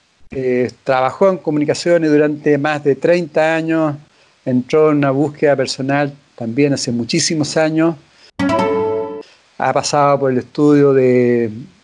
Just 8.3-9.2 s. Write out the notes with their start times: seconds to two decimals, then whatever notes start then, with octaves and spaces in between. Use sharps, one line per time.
8.39 C#4
8.49 E4
8.59 A4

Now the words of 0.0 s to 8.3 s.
eh, trabajó en comunicaciones durante más de 30 años, entró en una búsqueda personal también hace muchísimos años,